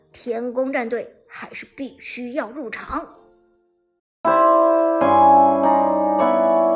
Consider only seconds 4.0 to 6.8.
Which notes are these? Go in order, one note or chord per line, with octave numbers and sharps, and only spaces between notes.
E4 G4 C5 D5
G2 C#4 G#5 C6
D#4 D5 A#5 C6
B3 E4 C#5 D5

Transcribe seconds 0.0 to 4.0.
天宫战队还是必须要入场。